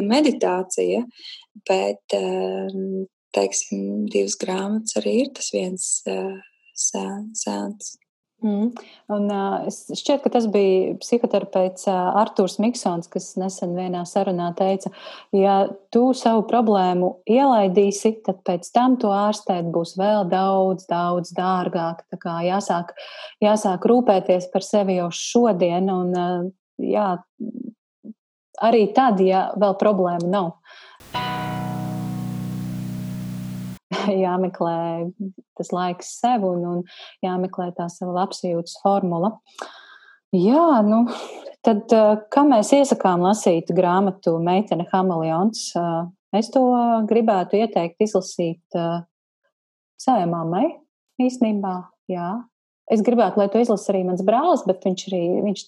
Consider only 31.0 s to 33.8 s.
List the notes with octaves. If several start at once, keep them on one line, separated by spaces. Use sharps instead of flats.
B1 D#3 F#5 B5